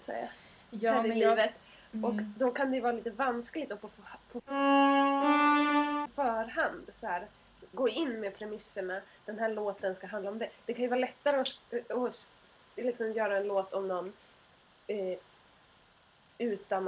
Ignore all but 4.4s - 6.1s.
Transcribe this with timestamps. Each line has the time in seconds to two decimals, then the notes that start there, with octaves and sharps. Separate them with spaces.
4.50 C#4
5.21 D4